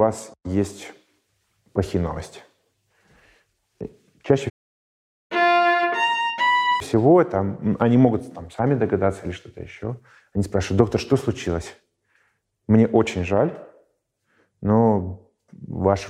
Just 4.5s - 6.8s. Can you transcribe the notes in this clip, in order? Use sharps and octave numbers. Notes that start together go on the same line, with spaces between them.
F4
A#5
B5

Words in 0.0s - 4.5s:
вас есть плохие новости. Чаще